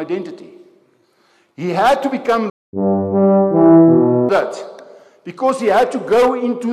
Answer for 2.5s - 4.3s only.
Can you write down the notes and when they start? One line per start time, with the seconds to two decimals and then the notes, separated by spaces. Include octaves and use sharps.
2.75 G2
3.12 G3
3.52 E3
3.88 B2